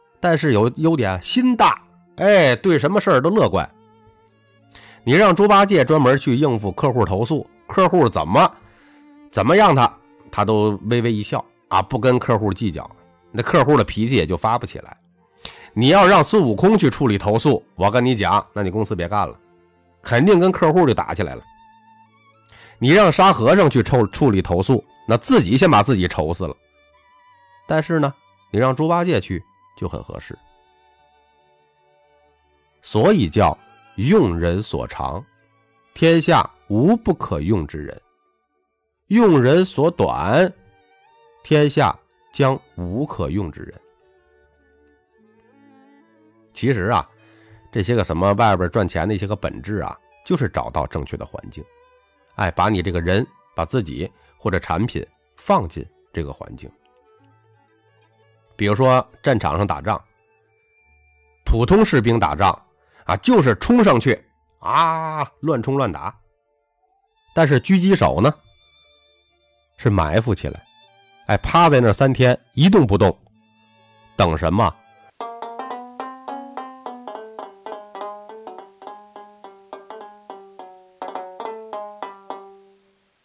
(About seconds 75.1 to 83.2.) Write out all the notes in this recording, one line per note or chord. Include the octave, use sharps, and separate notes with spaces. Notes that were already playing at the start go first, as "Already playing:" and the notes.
A#3
A#3
C4
B3
C4
B3 C#4
C4
B3
G#3
A3
G#3
G3
A3
G#3
G3
G#3
A3
F#3
G3
G3
G#3
G#3
G3
G3
A3
G#3
G3
F#3
F#3
G3
F#3
A#3
A3
G#3
G3
G3